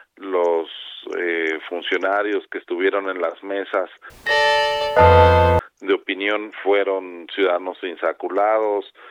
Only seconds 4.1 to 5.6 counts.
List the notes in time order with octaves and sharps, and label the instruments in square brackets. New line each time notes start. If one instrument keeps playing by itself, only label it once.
[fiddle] A4 D5 [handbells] A#6
[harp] F2 F5 [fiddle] B3 C5 [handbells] B4 [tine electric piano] D#5 A5 D#6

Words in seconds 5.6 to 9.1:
de opinión fueron ciudadanos insaculados,